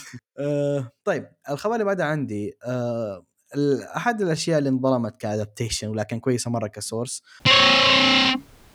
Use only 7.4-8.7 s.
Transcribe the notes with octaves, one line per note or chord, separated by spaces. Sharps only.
C4 C#5